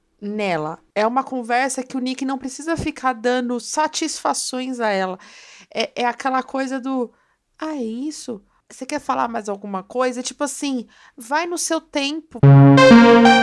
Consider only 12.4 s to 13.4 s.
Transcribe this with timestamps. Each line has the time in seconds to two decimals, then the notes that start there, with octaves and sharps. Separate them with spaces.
12.43 C#3
12.77 C5
12.91 A#3
13.25 G5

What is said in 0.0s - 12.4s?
nela. É uma conversa que o Nick não precisa ficar dando satisfações a ela. É, é aquela coisa do. Ah, é isso? Você quer falar mais alguma coisa? Tipo assim, vai no seu tempo.